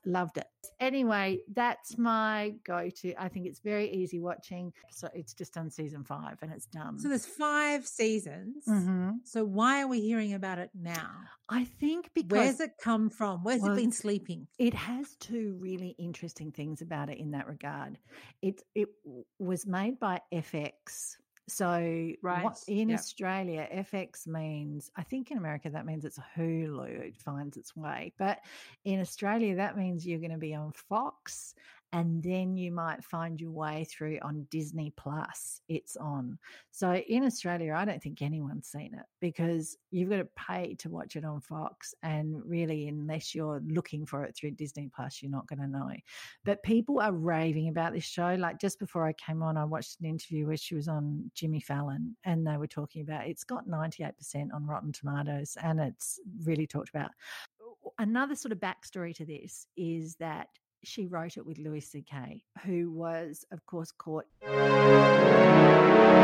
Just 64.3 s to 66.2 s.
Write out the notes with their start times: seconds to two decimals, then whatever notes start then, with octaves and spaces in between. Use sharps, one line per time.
64.41 C#3 G#3 C5
64.76 C5
65.09 D#3 F#3 A3 C#5
65.44 E4
65.77 D#3 F#3 A3 D#4